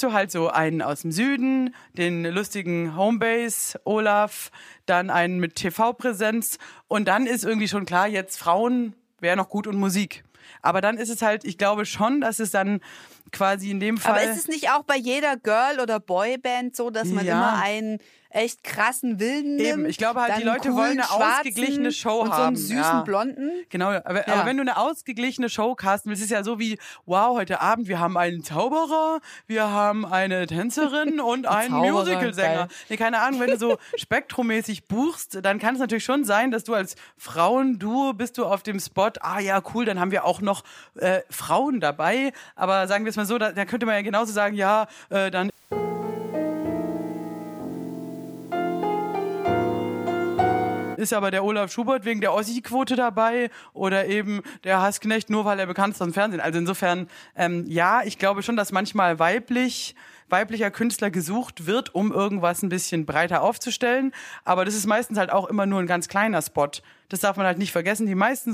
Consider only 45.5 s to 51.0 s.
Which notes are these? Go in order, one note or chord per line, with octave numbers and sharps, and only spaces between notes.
A#2 F3 A3 G#4
A3 A4
D#4 D#5
A#2 F3 A3 E4 E5
C3 F3 A3 C4 D#4
C3 F3 A3 C4 D#4 F4 F5
G#4 G#5
G4 G5
A2 F#3 B3 D#4 F4 F5
F4 F5
A2 F#3 B3 D#4 F#4 F#5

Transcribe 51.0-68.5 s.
ist aber der Olaf Schubert wegen der Ossi-Quote dabei oder eben der Hassknecht nur, weil er bekannt ist aus dem Fernsehen. Also insofern, ähm, ja, ich glaube schon, dass manchmal weiblich weiblicher Künstler gesucht wird, um irgendwas ein bisschen breiter aufzustellen. Aber das ist meistens halt auch immer nur ein ganz kleiner Spot. das darf man halt nicht vergessen, die meisten